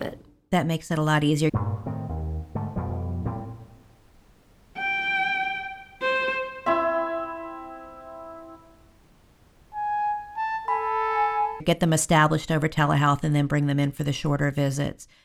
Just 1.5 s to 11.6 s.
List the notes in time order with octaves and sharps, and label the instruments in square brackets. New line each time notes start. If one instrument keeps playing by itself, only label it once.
[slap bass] G2 A#2 A3
A2 D#3 C4
D#2
G#2 D3 A3
F2 B2 F3 G3
A2 G3 C4
[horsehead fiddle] G5
C5
[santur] C4 E4 [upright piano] E5
[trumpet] G#5
A5
[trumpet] A4 [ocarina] G#5 [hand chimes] B5